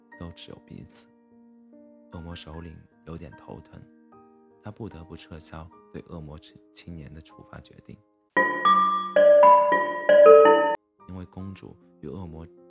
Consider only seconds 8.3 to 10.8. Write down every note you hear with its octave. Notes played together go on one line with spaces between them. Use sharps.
F4
D6
D5
B5
F4
D5
A4
E4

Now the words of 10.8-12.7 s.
因为公主与恶魔